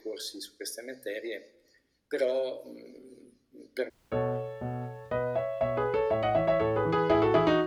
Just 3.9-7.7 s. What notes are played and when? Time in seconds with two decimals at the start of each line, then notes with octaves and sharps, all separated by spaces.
4.12 B2 A4 C#5
4.61 B2
5.11 B2 B4 D#5
5.35 C#5 E5
5.61 B2 C#5 E5
5.77 G#4 B4
5.94 A4 C#5
6.10 A2 C#5 E5
6.23 D#5 F#5
6.35 E3 C#5 E5
6.47 C#5 E5
6.59 A2 A4 C#5
6.76 G#4 B4
6.85 E3
6.92 G#4 B4
7.09 A2 E4 G#4
7.22 F#4 A4
7.34 E3 E4 G#4
7.47 D#4 F#4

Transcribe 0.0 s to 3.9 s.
corsi su queste materie, però mh, per